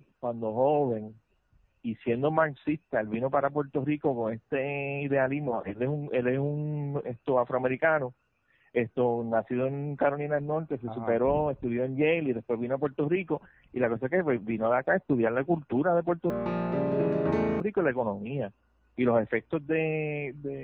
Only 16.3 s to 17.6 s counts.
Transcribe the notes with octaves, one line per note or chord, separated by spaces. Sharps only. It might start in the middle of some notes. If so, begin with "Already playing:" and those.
Already playing: A#1 A#2 G3
F3
C#3 G3
G#3
E3
G#3
E2
A3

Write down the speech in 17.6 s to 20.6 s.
Rico y la economía y los efectos de,